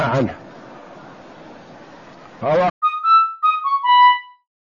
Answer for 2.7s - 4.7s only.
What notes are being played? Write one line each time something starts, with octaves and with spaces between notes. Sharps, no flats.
D#6
E6
D#6
C#6
B5